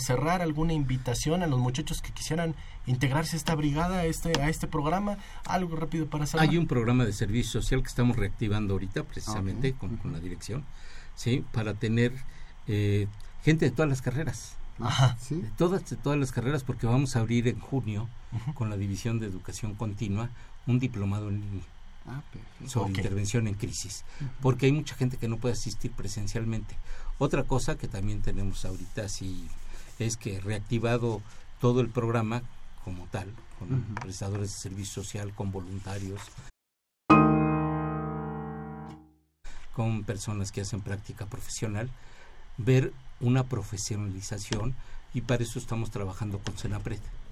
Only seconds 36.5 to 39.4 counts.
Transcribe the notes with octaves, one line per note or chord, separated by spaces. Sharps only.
D2 D#3 C6 D#6 D#7